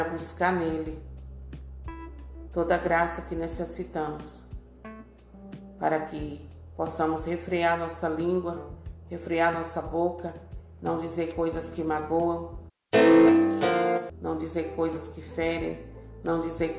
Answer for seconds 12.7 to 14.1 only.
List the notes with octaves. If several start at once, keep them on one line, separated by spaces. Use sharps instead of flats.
E3 A3 C4 D#4
G2
D3 F3 A#3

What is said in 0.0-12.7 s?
buscar nele toda a graça que necessitamos para que possamos refrear nossa língua, refrear nossa boca, não dizer coisas que magoam,